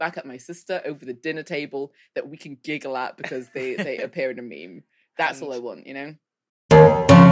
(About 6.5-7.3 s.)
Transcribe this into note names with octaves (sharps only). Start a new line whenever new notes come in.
D#2
C#3 F3